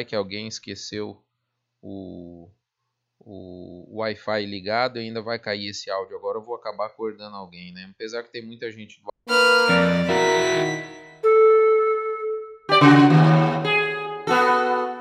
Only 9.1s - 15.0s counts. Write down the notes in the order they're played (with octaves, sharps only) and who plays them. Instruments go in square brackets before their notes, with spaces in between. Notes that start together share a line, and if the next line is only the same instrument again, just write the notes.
[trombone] A#3 [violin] B4 F6
[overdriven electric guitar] F2 [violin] D5
[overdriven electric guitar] E4 F#4 [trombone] A#4 [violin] B6
[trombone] D#3
[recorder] A4
[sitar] G4 D5
C#3 F#4
D#2 A2
G#4
B3 F#4 A4